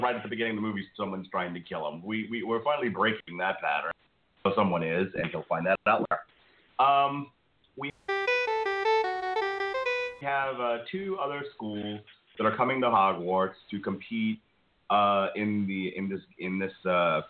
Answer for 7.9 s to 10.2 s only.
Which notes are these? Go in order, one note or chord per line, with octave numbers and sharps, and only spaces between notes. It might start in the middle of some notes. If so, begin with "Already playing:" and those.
G4
B4
A4
G4
A4
F#4
F#4
A4
G4
G4
C5
B4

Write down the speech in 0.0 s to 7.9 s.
right at the beginning of the movie someone's trying to kill him. We we we're finally breaking that pattern. So someone is, and he'll find that out later. Um, we